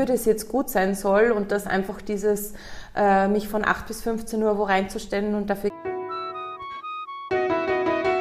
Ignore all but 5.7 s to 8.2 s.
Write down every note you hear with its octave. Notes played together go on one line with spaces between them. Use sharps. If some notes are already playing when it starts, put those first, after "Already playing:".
Already playing: E4
F#4
E6
D#6
C#6
D#6
C#6
F#4 D#5
E4 E5
F#4 D#5
E4 D#5
F#4 E5